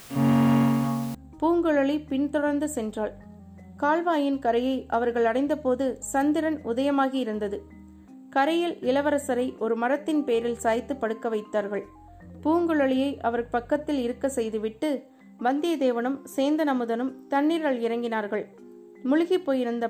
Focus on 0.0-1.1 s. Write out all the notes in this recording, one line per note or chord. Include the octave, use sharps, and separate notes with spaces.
C#3 A#3